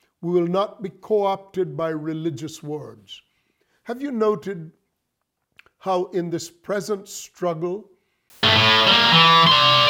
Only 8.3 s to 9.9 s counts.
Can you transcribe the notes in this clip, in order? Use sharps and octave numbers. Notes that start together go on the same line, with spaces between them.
G2 A3
A2
G3 A#3
E3
D5 C6